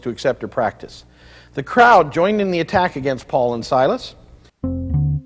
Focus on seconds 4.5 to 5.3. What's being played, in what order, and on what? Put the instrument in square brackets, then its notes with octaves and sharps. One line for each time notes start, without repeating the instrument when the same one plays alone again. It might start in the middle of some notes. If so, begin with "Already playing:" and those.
[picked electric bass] F1 C4
D#2 D3